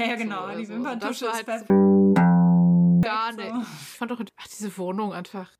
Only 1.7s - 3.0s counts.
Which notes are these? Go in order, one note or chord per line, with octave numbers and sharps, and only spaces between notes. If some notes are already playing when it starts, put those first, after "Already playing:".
Already playing: G2
F2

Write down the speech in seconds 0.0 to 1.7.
Ja, ja genau. So die Wimperntusche ist halt perfekt.